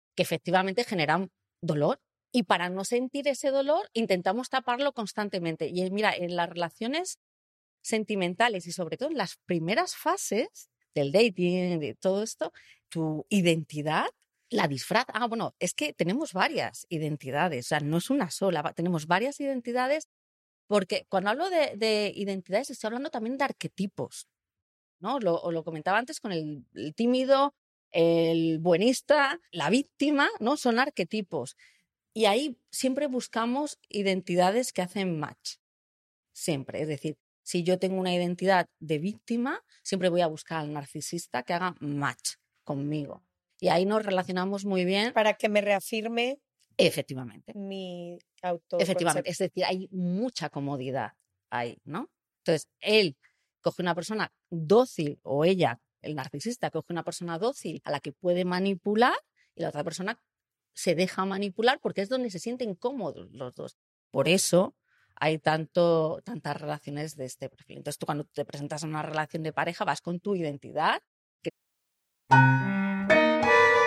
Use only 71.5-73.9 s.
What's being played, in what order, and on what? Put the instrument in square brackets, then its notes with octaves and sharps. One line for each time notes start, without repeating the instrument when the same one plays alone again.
[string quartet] C3 [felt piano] G#5 A#5 F#6
[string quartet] G3
[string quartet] A#3 D#4 [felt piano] D#5 A6 C#7
[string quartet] A#4 B4 D5 [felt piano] G#5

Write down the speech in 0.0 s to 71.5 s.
que efectivamente genera dolor. Y para no sentir ese dolor, intentamos taparlo constantemente. Y mira, en las relaciones sentimentales y sobre todo en las primeras fases del dating, de todo esto, tu identidad la disfraz. Ah, bueno, es que tenemos varias identidades, o sea, no es una sola, tenemos varias identidades, porque cuando hablo de, de identidades estoy hablando también de arquetipos. ¿no? Lo, lo comentaba antes con el, tímido, el buenista, la víctima, ¿no? Son arquetipos. Y ahí siempre buscamos identidades que hacen match. Siempre. Es decir, si yo tengo una identidad de víctima, siempre voy a buscar al narcisista que haga match conmigo. Y ahí nos relacionamos muy bien. Para que me reafirme. Efectivamente. Mi auto. Efectivamente. Es decir, hay mucha comodidad ahí, ¿no? Entonces, él coge una persona dócil o ella, el narcisista, coge una persona dócil a la que puede manipular y la otra persona se deja manipular porque es donde se sienten cómodos los dos. Por eso hay tanto, tantas relaciones de este perfil. Entonces tú cuando te presentas a una relación de pareja vas con tu identidad que